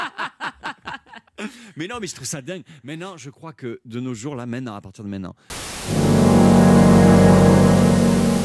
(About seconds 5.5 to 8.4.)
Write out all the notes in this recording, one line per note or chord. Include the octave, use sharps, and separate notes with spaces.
G1 E3 F#3 G#3 A#3 C4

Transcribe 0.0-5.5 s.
mais non, mais je trouve ça dingue. Maintenant, je crois que de nos jours, là, maintenant, à partir de maintenant,